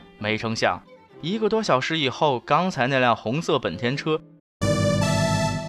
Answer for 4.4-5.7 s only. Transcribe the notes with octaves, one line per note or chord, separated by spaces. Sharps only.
G1 G#2 B2 D#3 E3 G3 D5
E5 A5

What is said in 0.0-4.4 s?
没成想，一个多小时以后，刚才那辆红色本田车